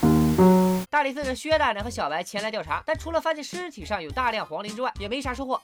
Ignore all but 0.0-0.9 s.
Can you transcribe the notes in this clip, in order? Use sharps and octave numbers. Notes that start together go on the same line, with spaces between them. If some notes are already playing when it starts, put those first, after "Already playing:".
D#2
F#3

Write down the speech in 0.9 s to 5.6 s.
大理寺的薛大人和小白前来调查，但除了发现尸体上有大量黄磷之外，也没啥收获。